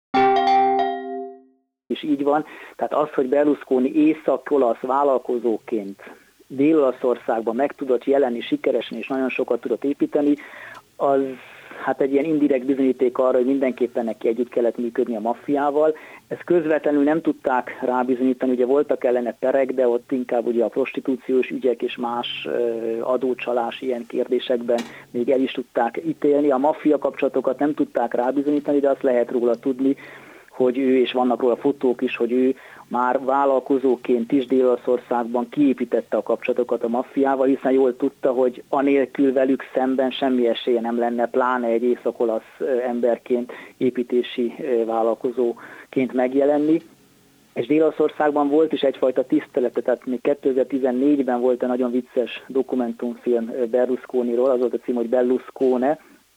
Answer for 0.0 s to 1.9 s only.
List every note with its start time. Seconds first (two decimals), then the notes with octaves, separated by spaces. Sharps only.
0.14 C4 G4 G5
0.36 F5
0.47 G5
0.79 F5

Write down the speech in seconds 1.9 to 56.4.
is így van. Tehát az, hogy Berlusconi észak-olasz vállalkozóként Dél-Olaszországban meg tudott jelenni sikeresen és nagyon sokat tudott építeni, az hát egy ilyen indirekt bizonyíték arra, hogy mindenképpen neki együtt kellett működni a maffiával. Ezt közvetlenül nem tudták rábizonyítani, ugye voltak ellene perek, de ott inkább ugye a prostitúciós ügyek és más adócsalás ilyen kérdésekben még el is tudták ítélni. A maffia kapcsolatokat nem tudták rábizonyítani, de azt lehet róla tudni, hogy ő, és vannak róla fotók is, hogy ő már vállalkozóként is Dél-Olaszországban kiépítette a kapcsolatokat a maffiával, hiszen jól tudta, hogy anélkül velük szemben semmi esélye nem lenne, pláne egy észak-olasz emberként, építési vállalkozóként megjelenni. És Dél-Olaszországban volt is egyfajta tisztelete, tehát még 2014-ben volt egy nagyon vicces dokumentumfilm Berlusconiról, az volt a cím, hogy Berluscone,